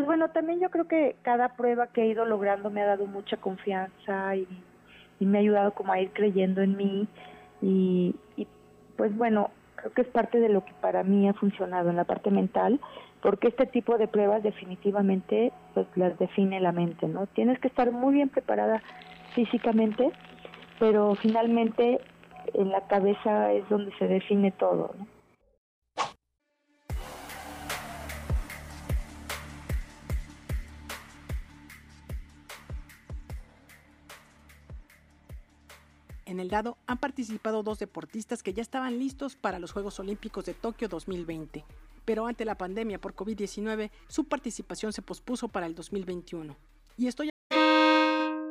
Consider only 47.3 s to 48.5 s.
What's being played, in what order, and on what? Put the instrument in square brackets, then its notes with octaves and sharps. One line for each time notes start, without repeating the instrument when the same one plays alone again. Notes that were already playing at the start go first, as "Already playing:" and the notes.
[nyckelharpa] D#4 C5